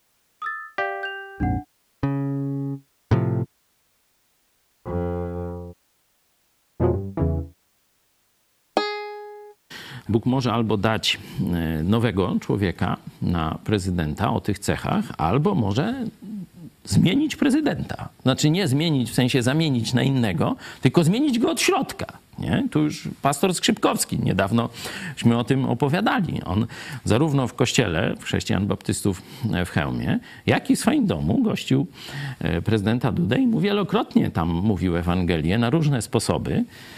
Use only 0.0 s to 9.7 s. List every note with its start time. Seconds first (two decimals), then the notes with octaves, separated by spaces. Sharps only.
0.42 D#6 E6 A6
0.78 G4 D5 F5
1.03 G6 F7
1.40 A#1 F2 G#2 D4 F#5
2.03 C#3
3.11 A2 C3 F3
4.85 F2
6.80 F2 B2 F3 F#3 G#3
6.94 G2
7.17 E2 C#3 E3
8.77 G#4